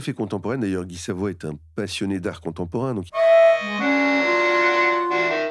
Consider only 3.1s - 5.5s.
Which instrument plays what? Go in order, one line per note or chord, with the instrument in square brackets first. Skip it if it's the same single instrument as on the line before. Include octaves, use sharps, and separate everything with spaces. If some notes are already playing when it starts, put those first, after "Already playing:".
[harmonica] D#5 C#6 [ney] E5
[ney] G#3
[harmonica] F#3 D4 F#5 [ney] C#4
[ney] F4
[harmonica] E3 D4 F#4
D#3 E5